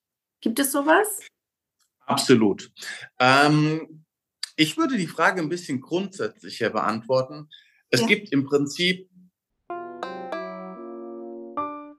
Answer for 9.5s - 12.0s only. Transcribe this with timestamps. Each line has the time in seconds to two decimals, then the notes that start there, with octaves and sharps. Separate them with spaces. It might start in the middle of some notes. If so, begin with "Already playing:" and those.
9.70 E2 B2 F4
10.03 G#2 C3 F#3 C4
10.32 F#3 E4 D6
10.76 A#3 C#4 F4
11.57 D4 D6